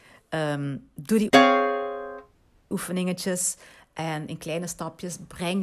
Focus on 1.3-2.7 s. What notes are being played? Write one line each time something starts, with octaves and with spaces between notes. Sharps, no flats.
C4 G#4 C#5 F5